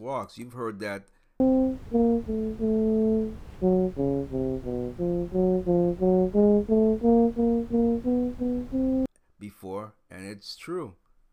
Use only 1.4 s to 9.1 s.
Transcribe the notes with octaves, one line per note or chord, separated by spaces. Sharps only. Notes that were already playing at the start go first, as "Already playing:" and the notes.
Already playing: C4
A#3
A3
A3
F#3
C#3
C3
B2
F3
F#3
F3
F#3
G#3
A3
A#3
A#3
A#3
B3
B3
C4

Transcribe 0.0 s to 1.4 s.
walks. You've heard that